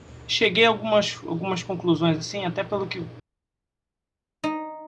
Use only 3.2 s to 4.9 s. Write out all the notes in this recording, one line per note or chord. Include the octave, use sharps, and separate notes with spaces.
D#4